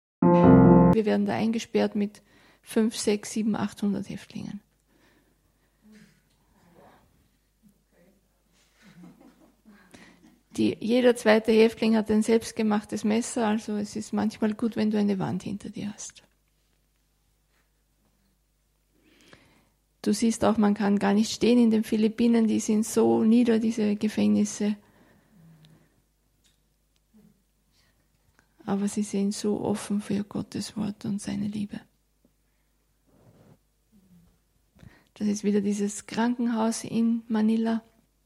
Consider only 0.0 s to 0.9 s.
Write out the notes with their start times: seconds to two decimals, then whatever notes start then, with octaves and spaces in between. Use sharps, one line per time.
0.22 F3
0.43 C2
0.65 F3